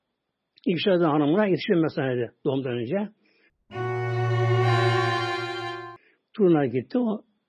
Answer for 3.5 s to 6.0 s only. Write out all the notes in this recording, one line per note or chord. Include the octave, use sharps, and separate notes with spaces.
A#2 F#4
F4 G5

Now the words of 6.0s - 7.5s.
Turuna gitti. O,